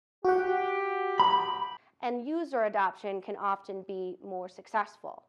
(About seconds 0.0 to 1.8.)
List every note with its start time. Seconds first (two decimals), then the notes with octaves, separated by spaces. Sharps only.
0.25 F#4 G4 F#5
1.20 B5